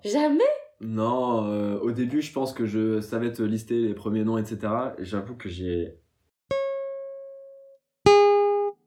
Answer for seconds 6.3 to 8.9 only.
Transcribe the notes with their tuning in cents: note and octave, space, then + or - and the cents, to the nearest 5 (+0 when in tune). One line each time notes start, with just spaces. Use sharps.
C#5 -30
G#4 -30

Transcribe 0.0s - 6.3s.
Jamais? Non, euh, au début, je pense que je savais te lister les premiers noms, etc. Et j'avoue que j'ai,